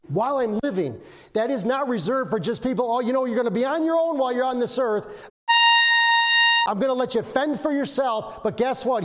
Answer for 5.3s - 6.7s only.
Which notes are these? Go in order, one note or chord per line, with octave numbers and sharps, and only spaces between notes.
A#5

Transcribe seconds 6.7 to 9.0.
I'm going to let you fend for yourself, but guess what?